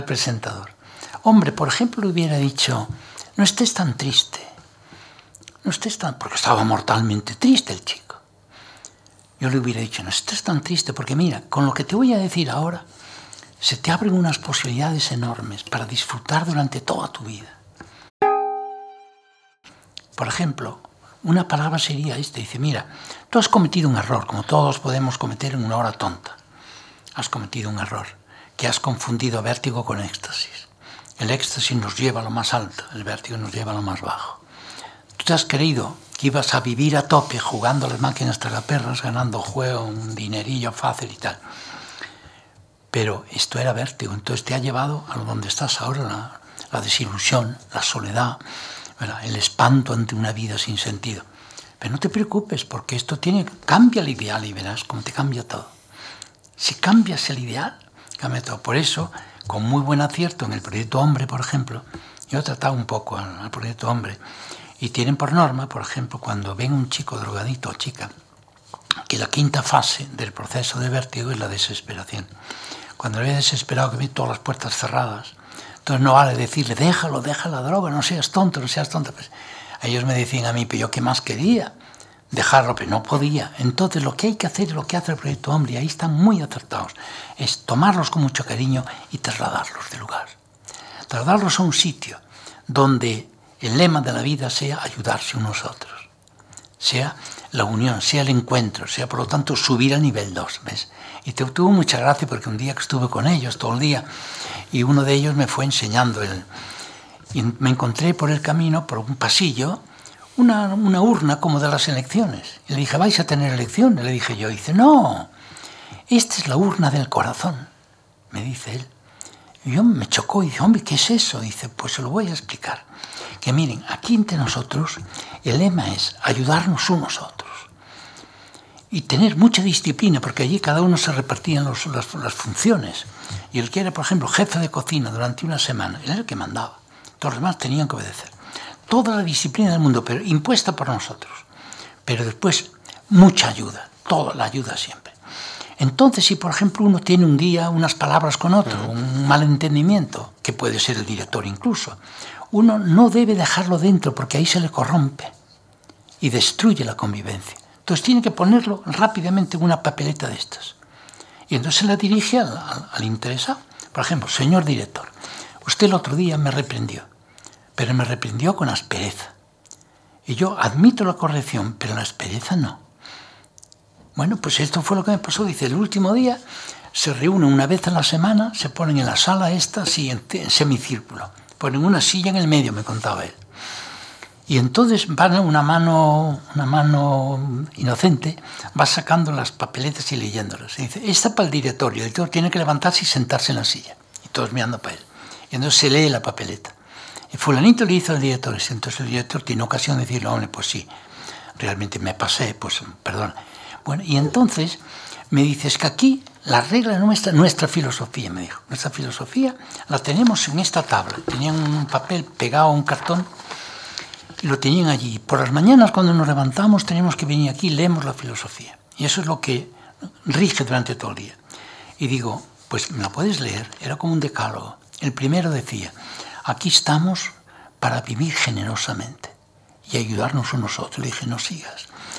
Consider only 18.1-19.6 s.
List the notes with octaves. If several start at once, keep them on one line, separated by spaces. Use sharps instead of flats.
G#4 G5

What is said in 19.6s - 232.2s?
Por ejemplo, una palabra sería esta. Dice, mira, tú has cometido un error, como todos podemos cometer en una hora tonta. Has cometido un error, que has confundido vértigo con éxtasis. El éxtasis nos lleva a lo más alto, el vértigo nos lleva a lo más bajo. Tú te has creído que ibas a vivir a tope jugando las máquinas tragaperras, ganando juego, un dinerillo fácil y tal. Pero esto era vértigo, entonces te ha llevado a donde estás ahora, la desilusión, la soledad, el espanto ante una vida sin sentido. Pero no te preocupes, porque esto tiene, cambia el ideal y verás cómo te cambia todo. Si cambias el ideal, cambia todo. Por eso, con muy buen acierto en el proyecto Hombre, por ejemplo, yo he tratado un poco al, proyecto Hombre, y tienen por norma, por ejemplo, cuando ven un chico drogadito o chica, que la quinta fase del proceso de vértigo es la desesperación. Cuando le ve desesperado que ve todas las puertas cerradas, entonces no vale decirle, déjalo, deja la droga, no seas tonto, no seas tonto. Pues ellos me decían a mí, pero yo qué más quería dejarlo, pero no podía. Entonces lo que hay que hacer, lo que hace el proyecto Hombre, y ahí están muy acertados, es tomarlos con mucho cariño y trasladarlos de lugar. Trasladarlos a un sitio donde el lema de la vida sea ayudarse unos a otros, sea la unión, sea el encuentro, sea por lo tanto subir al nivel 2, ¿ves? Y te, tuvo mucha gracia porque un día que estuve con ellos todo el día y uno de ellos me fue enseñando el, y me encontré por el camino, por un pasillo, una, una, urna como de las elecciones. Y le dije, ¿vais a tener elecciones? Le dije yo, dice, no, esta es la urna del corazón, me dice él. Y yo me chocó y dije, hombre, ¿qué es eso? dice, pues se lo voy a explicar. Que miren, aquí entre nosotros el lema es ayudarnos unos a otros y tener mucha disciplina, porque allí cada uno se repartían los, las, las, funciones. Y el que era, por ejemplo, jefe de cocina durante una semana, él era el que mandaba. Todos los demás tenían que obedecer. Toda la disciplina del mundo, pero impuesta por nosotros. Pero después, mucha ayuda, toda la ayuda siempre. Entonces, si por ejemplo uno tiene un día unas palabras con otro, un malentendimiento, que puede ser el director incluso, uno no debe dejarlo dentro porque ahí se le corrompe y destruye la convivencia. Entonces tiene que ponerlo rápidamente en una papeleta de estas. Y entonces se la dirige al, interesado. Por ejemplo, señor director, usted el otro día me reprendió, pero me reprendió con aspereza. Y yo admito la corrección, pero la aspereza no. Bueno, pues esto fue lo que me pasó. Dice, el último día se reúnen una vez a la semana, se ponen en la sala esta, así en semicírculo. Ponen una silla en el medio, me contaba él. Y entonces van una mano, una mano inocente, va sacando las papeletas y leyéndolas. Y dice, esta para el director. Y el director tiene que levantarse y sentarse en la silla. Y todos mirando para él. Y entonces se lee la papeleta. Y fulanito le hizo al director. Y entonces el director tiene ocasión de decirle, hombre, pues sí, realmente me pasé, pues perdón. Bueno, y entonces me dices que aquí la regla nuestra, nuestra filosofía, me dijo, nuestra filosofía la tenemos en esta tabla. Tenían un papel pegado a un cartón lo tenían allí. Por las mañanas cuando nos levantamos tenemos que venir aquí y leemos la filosofía. Y eso es lo que rige durante todo el día. Y digo, pues me la puedes leer. Era como un decálogo. El primero decía, aquí estamos para vivir generosamente y ayudarnos unos a otros. Le dije, no sigas.